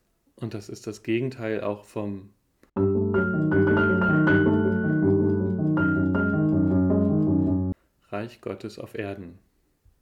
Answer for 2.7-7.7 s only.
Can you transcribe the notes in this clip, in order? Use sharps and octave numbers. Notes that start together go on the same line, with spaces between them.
G2 E6
A3
F#3 F6
D#3
G2 F#6
A3 F#6
F6
F#3
F6
D#3
G2 F#6
A3
F#3
D#3
G2
A3
F#3
D#3
F#2 F6
F#2
G#3 F6
D#3
F#2
F#2
G#3
D#3
F#2
F#2